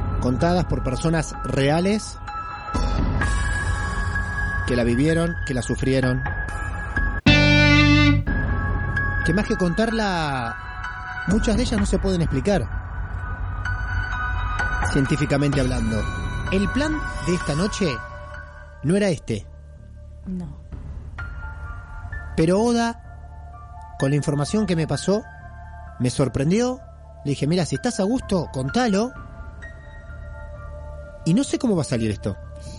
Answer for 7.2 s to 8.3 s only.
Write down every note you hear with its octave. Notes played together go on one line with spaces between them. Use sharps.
G1 D4